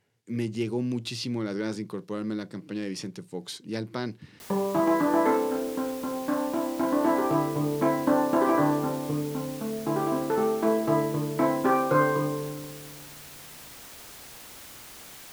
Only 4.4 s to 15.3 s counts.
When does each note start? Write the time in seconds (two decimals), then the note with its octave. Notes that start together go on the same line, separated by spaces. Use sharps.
4.50 G3
4.75 E3 E4
4.87 E4
5.00 E3 D4
5.14 E4
5.26 C4 A4
5.51 C4
5.77 C4
6.03 C4
6.28 C4 D4
6.53 C4 E4
6.79 C4 E4
6.92 D4
7.04 C4 E4
7.18 G4
7.31 D3 E4
7.56 D3
7.81 C4 E4
8.07 C4 D4
8.33 C4 E4
8.42 G4
8.49 E4
8.58 D3 D4
8.84 C4
9.10 D3
9.35 C4
9.61 A3
9.87 D3 E4
9.96 G4
10.07 E4
10.12 C4
10.30 A4
10.38 A3 G4
10.63 A3 E4
10.88 D3 E4
11.14 D3
11.39 C4 E4
11.64 C4 G4
11.91 D3 C5
12.16 D3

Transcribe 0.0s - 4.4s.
me llegó muchísimo las ganas de incorporarme a la campaña de Vicente Fox y al PAN,